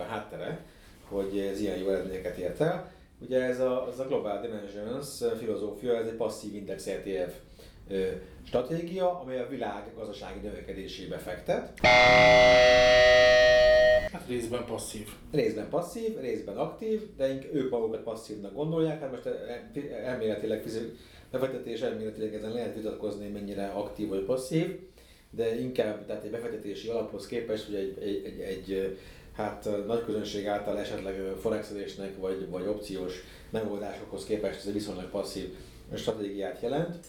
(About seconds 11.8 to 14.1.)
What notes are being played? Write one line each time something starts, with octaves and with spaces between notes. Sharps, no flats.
D#5 F#5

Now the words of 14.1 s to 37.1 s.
Hát részben passzív. Részben passzív, részben aktív, de ők magukat passzívnak gondolják, hát most elméletileg befektetés elméletileg ezen lehet vitatkozni, mennyire aktív vagy passzív, de inkább tehát egy befektetési alaphoz képest, hogy egy, egy, egy, egy hát nagy közönség által esetleg forexelésnek vagy, vagy opciós megoldásokhoz képest ez egy viszonylag passzív stratégiát jelent.